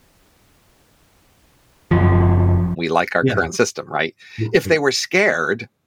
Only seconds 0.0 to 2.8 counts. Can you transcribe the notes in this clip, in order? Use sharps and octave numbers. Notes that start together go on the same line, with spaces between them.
F#1 F#2 F3